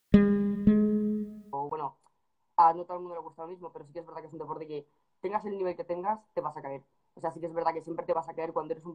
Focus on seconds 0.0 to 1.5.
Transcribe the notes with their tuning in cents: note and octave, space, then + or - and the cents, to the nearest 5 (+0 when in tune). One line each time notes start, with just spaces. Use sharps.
G#3 -45
G#3 +30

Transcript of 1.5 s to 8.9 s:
O bueno, a no todo el mundo le gusta lo mismo, pero sí que es verdad que es un deporte que tengas el nivel que tengas, te vas a caer. O sea, sí que es verdad que siempre te vas a caer cuando eres un